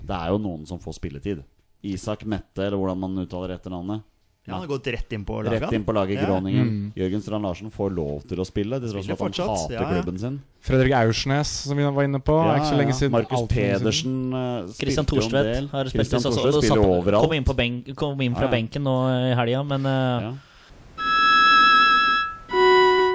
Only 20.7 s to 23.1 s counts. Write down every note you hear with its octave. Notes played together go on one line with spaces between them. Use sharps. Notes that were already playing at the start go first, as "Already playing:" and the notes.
E6 G#6
F#4 B5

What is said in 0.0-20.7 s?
Det er jo noen som får spilletid. Isak Mette, eller hvordan man uttaler etternavnet. Ja, han har gått rett inn på laget. Rett inn på laget i Ja. Groningen. Mm. Jørgen Strand Larsen får lov til å spille, til tross for at han fortsatt, hater ja, ja. klubben sin. Fredrik Aursnes, som vi var inne på. Ja, ikke så lenge siden. Markus. Pedersen uh, Christian Thorstvedt har spilt Sassuolo, spiller satt- overalt. Kom inn, på benk, kom inn fra Ja, ja. benken nå i helga, men uh, Ja.